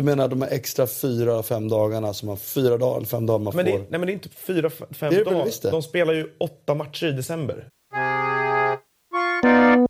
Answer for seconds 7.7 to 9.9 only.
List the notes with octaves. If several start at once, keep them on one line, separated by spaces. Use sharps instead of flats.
C3 G#4
F4 C#6
B3 D#4 F4 D5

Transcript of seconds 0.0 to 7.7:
Du menar de här extra fyra, fem dagarna som man, fyra dagar eller fem dagar man men det, får? Nej men det är inte fyra, fem det dagar. De spelar ju åtta matcher i december.